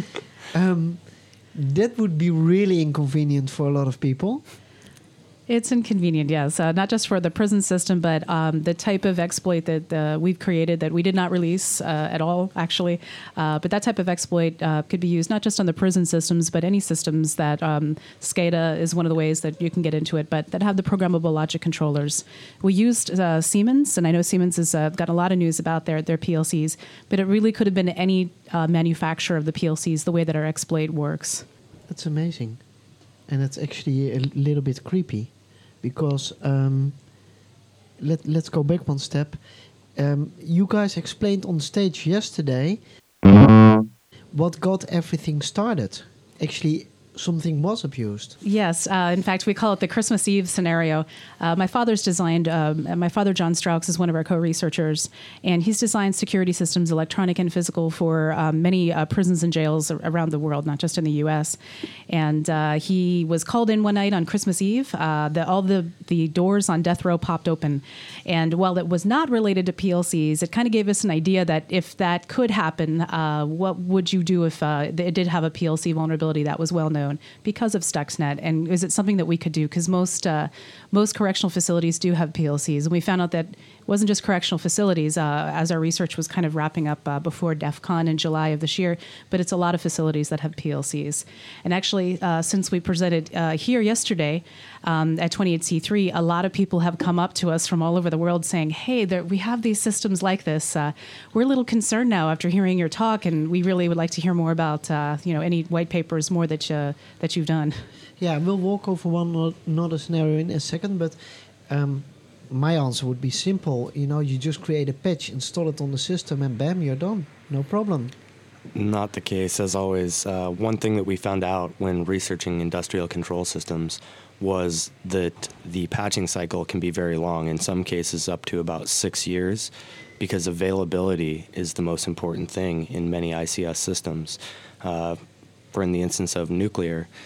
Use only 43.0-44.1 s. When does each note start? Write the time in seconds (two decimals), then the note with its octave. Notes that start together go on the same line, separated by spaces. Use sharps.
43.25 G2
43.33 G#2
43.40 C#3
43.48 A2